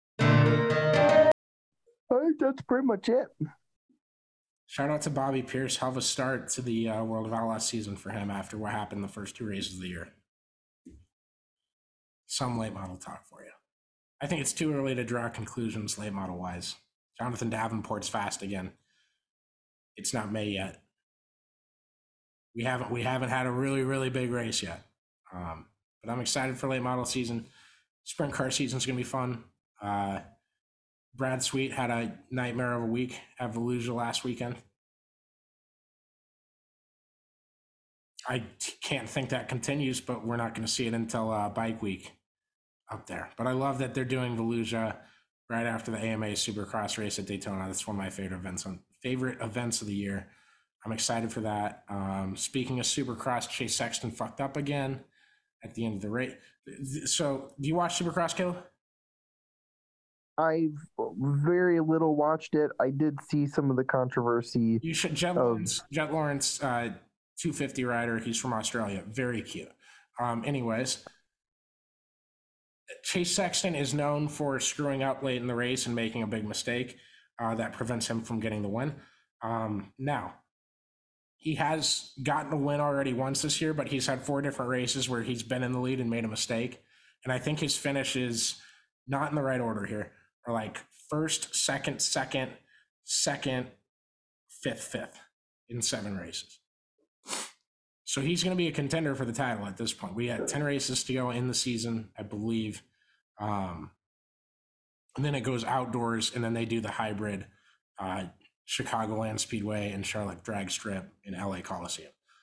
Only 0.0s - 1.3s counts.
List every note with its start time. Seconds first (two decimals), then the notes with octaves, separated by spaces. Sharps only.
0.19 A#2 D3 A3
0.46 A#3
0.70 D#3
0.93 G2 D4
1.09 D#4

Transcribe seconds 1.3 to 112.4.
I think that's pretty much it. Shout out to Bobby Pierce. Of a start to the uh, World of Outlaws season for him after what happened the first two races of the year. Some late model talk for you. I think it's too early to draw conclusions late model wise. Jonathan Davenport's fast again. It's not May yet we haven't we haven't had a really really big race yet. Um, but I'm excited for late model season. Sprint car season is going to be fun. Uh, Brad Sweet had a nightmare of a week at Volusia last weekend. I can't think that continues, but we're not going to see it until uh, Bike Week up there. But I love that they're doing Volusia right after the AMA Supercross race at Daytona. That's one of my favorite events on favorite events of the year. I'm excited for that. Um, speaking of Supercross, Chase Sexton fucked up again at the end of the race. So, do you watch Supercross, Caleb? I've very little watched it. I did see some of the controversy. You should Jett of, Lawrence, Jett Lawrence, uh, 250 rider. He's from Australia. Very cute. Um, anyways, Chase Sexton is known for screwing up late in the race and making a big mistake uh, that prevents him from getting the win. Um, now, he has gotten a win already once this year, but he's had four different races where he's been in the lead and made a mistake. And I think his finish is not in the right order here. Or like first, second, second, second, fifth, fifth in seven races. So he's going to be a contender for the title at this point. We had 10 races to go in the season, I believe. Um, and then it goes outdoors, and then they do the hybrid uh, Chicagoland Speedway and Charlotte Drag Strip in LA Coliseum.